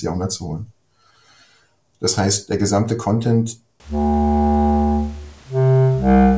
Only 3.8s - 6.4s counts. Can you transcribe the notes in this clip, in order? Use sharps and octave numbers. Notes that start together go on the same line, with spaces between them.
D2
C3
C2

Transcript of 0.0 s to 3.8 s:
Jahrhundert zu holen. Das heißt, der gesamte Content,